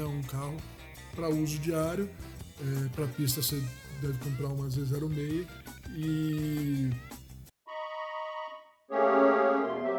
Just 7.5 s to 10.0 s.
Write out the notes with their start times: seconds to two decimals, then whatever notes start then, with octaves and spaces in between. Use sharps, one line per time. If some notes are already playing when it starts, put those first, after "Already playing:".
7.67 D#5 A#5 B5 C#6
8.91 A3 A#3 C#4 G4 G#4 C#5
9.64 E2 B2 A3 C6
9.82 F#3 A#3 C4 G4 E5